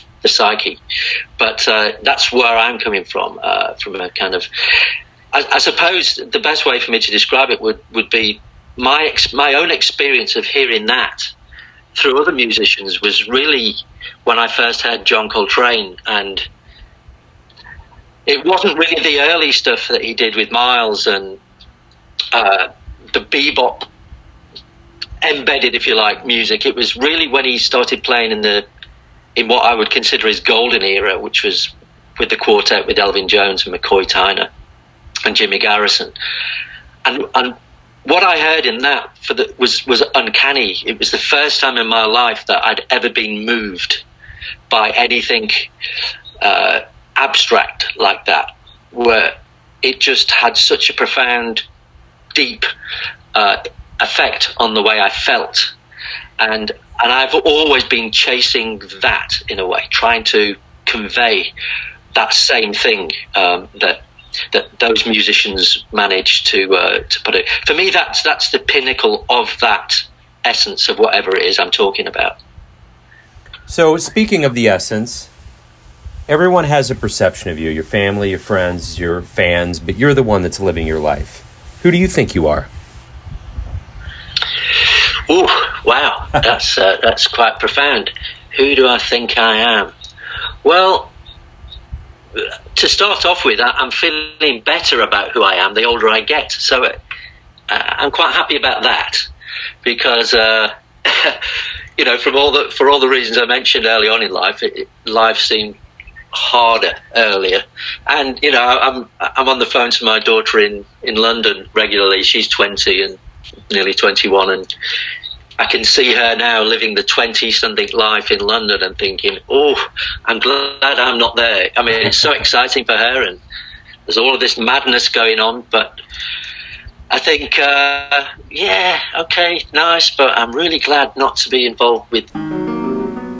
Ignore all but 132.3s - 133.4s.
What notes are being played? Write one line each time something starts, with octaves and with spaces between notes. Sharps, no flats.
D#3
F#3
A#3
C3
F#3
B3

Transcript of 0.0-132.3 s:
the psyche. But uh, that's where I'm coming from, uh, from a kind of. I, I, suppose the best way for me to describe it would, would be my ex, my own experience of hearing that through other musicians was really when I first heard John Coltrane, and it wasn't really the early stuff that he did with Miles and uh, the bebop embedded, if you like, music. It was really when he started playing in the in what I would consider his golden era, which was with the quartet with Elvin Jones and McCoy Tyner and Jimmy Garrison, and and what I heard in that for the, was was uncanny. It was the first time in my life that I'd ever been moved by anything uh, abstract like that, where it just had such a profound, deep uh, effect on the way I felt, and and I've always been chasing that in a way, trying to convey that same thing um, that that those musicians managed to uh, to put it. For me, that's that's the pinnacle of that essence of whatever it is I'm talking about. So, speaking of the essence, everyone has a perception of you your family, your friends, your fans, but you're the one that's living your life. Who do you think you are? Oh, wow. That's, uh, that's quite profound. Who do I think I am? Well, to start off with, I'm feeling better about who I am the older I get. So uh, I'm quite happy about that because, uh, you know, from all the for all the reasons I mentioned early on in life, it, life seemed harder earlier. And you know, I'm I'm on the phone to my daughter in in London regularly. She's 20 and nearly 21, and I can see her now living the 20 something life in London and thinking, oh, I'm glad I'm not there. I mean, it's so exciting for her, and there's all of this madness going on, but I think, uh, yeah, okay, nice, but I'm really glad not to be involved with